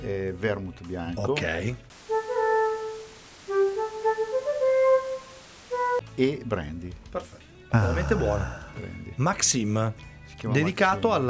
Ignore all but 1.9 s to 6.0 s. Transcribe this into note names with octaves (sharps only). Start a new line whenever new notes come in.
A4
B4
A4
G4
A4
A4
A4
C5
D5
C5
B4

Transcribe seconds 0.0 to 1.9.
eh, vermouth bianco Ok.